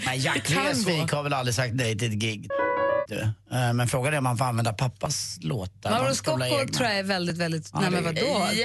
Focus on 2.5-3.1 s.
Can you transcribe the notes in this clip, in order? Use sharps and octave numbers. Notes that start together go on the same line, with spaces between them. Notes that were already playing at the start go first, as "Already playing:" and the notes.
Already playing: C#5
B4
C#5
D5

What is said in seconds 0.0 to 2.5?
Nej, Jack gå. har väl aldrig sagt nej till ett gig.